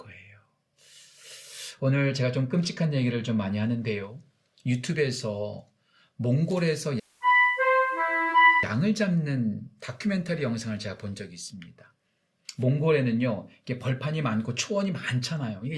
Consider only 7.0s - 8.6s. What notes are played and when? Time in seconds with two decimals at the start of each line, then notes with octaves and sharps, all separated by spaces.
7.23 B5
7.59 C5
7.94 E4
8.34 B5